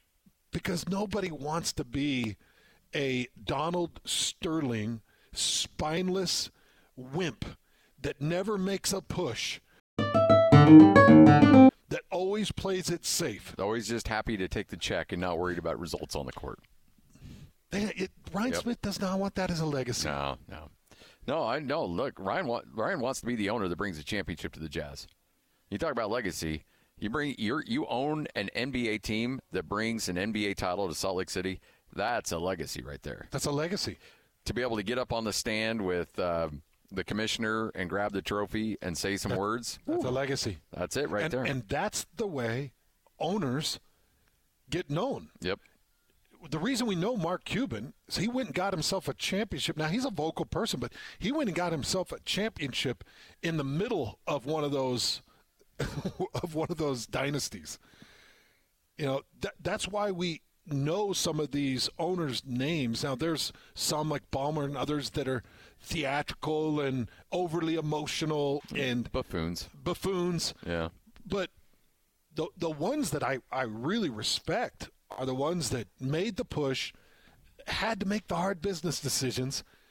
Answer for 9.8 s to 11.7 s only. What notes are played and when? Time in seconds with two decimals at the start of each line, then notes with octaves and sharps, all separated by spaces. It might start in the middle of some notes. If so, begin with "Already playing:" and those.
9.99 D5
10.14 E5
10.30 E5
10.52 D3
10.67 D#3
10.80 G3
10.96 C#5
11.08 D#2
11.26 D3
11.42 D4
11.53 C4